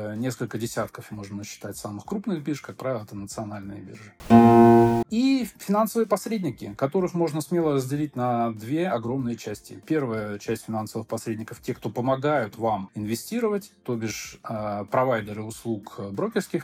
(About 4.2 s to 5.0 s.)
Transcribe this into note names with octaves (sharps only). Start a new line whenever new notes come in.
A#2